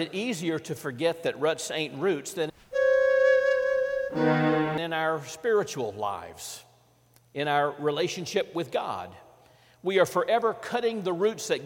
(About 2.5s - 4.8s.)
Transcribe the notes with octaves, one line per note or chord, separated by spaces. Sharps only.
C5 C#5
D#3 B3 B4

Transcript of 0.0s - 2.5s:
it easier to forget that ruts ain't roots than